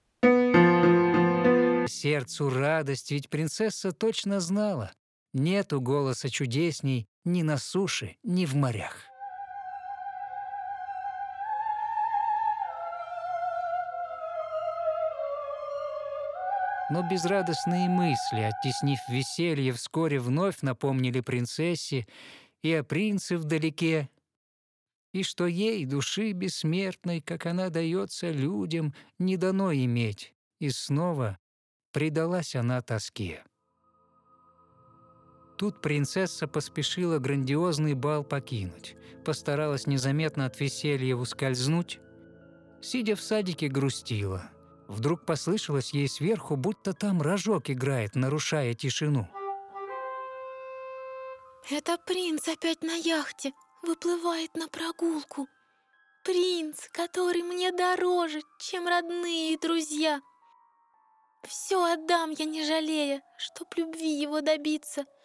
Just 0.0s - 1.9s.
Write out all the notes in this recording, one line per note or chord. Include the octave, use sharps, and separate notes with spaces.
B3
F3
F3
F3
B3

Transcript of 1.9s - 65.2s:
сердцу радость, ведь принцесса точно знала, нету голоса чудесней ни на суше, ни в морях. Но безрадостные мысли, оттеснив веселье, вскоре вновь напомнили принцессе и о принце вдалеке, и что ей, души бессмертной, как она дается людям, не дано иметь, и снова предалась она тоске. Тут принцесса поспешила грандиозный бал покинуть, постаралась незаметно от веселья ускользнуть, сидя в садике грустила. Вдруг послышалось ей сверху, будто там рожок играет, нарушая тишину. Это принц опять на яхте выплывает на прогулку. Принц, который мне дороже, чем родные и друзья. Все отдам я, не жалея, чтоб любви его добиться,